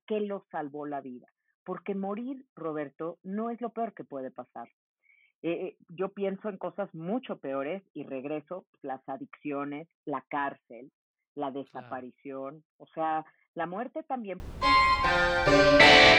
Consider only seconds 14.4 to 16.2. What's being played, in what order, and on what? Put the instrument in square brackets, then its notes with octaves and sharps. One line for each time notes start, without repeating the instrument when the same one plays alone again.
[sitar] C#4 [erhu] C6
[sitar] F3 [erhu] G5
[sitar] C#3 G3 D5
[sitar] C4 D4 A4 [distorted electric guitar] E4 G4 [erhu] F#5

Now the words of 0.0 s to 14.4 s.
qué lo salvó la vida porque morir, Roberto, no es lo peor que puede pasar. Eh, yo pienso en cosas mucho peores y regreso, las adicciones, la cárcel, la desaparición, o sea, la muerte también